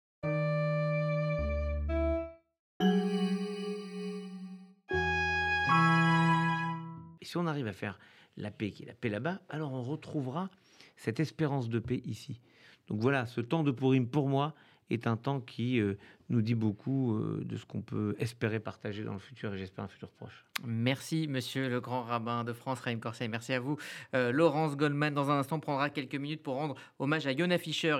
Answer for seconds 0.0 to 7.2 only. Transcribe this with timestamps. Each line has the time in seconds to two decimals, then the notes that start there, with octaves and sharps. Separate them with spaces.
0.24 D#3 D5
1.39 D2
1.89 E4
2.80 F#3 G3 G#4 G5 F#7
4.91 E2 F#4 G#5
5.67 C3 E3 B5 C#6 E6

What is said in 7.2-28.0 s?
Et si on arrive à faire la paix qui est la paix là-bas, alors on retrouvera cette espérance de paix ici. Donc voilà, ce temps de Purim pour moi est un temps qui euh, nous dit beaucoup euh, de ce qu'on peut espérer partager dans le futur et j'espère un futur proche. Merci, monsieur le grand rabbin de France, Raïm Corset. Merci à vous. Euh, Laurence Goldman, dans un instant, prendra quelques minutes pour rendre hommage à Yona Fischer.